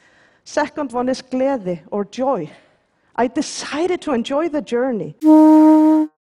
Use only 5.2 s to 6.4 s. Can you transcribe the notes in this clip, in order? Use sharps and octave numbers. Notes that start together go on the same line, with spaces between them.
D#4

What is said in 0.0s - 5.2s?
Second one is gleði or joy. I decided to enjoy the journey.